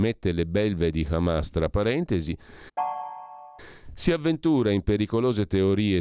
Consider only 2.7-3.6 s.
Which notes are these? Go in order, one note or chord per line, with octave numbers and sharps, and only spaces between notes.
D5 F#5 A5 A#5 C#6 D6